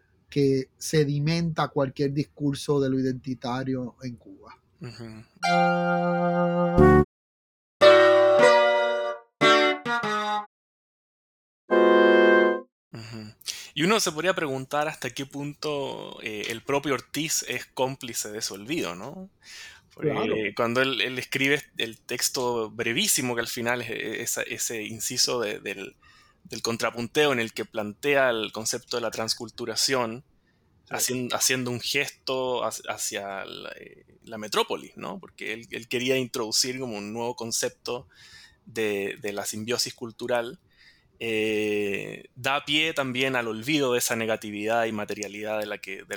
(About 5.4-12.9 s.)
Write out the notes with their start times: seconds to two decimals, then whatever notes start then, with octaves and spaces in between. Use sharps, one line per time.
5.43 F3 F5 G5 F6
6.78 D2 F#4
7.81 A2 F#4 D5
8.39 A#3 B4
9.41 A3 D4 F#4
9.85 A#3
10.03 G#3
11.71 G#3 B3 F4 F#4 C5